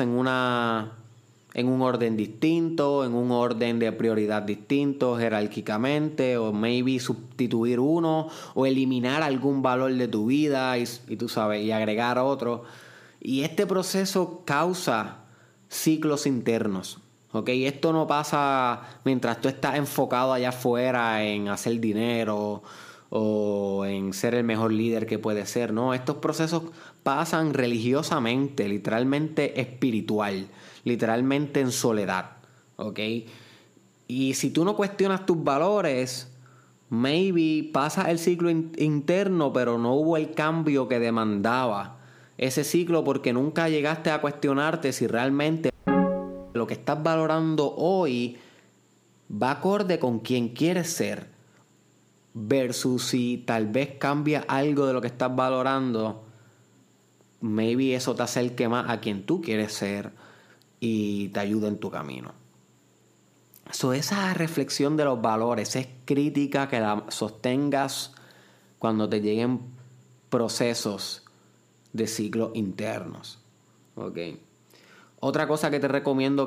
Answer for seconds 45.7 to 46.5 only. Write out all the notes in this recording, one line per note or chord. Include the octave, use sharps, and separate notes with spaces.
F#3 C#4 G#4 C#5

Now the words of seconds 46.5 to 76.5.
lo que estás valorando hoy va acorde con quien quieres ser versus si tal vez cambia algo de lo que estás valorando, maybe eso te acerque más a quien tú quieres ser y te ayuda en tu camino. So, esa reflexión de los valores es crítica que la sostengas cuando te lleguen procesos de ciclos internos. Otra cosa que te recomiendo